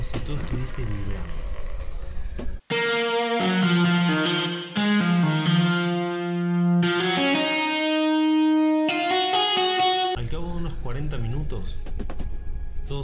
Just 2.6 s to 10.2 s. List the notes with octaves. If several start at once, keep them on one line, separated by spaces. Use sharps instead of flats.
A#3
F#3
F3
F3
D#3
F3
G#3
F3
D#3
F3
F3
F#3
C#4
D#4
F4
F#4
G#4
F#4
F#4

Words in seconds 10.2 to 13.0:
Al cabo de unos 40 minutos, todo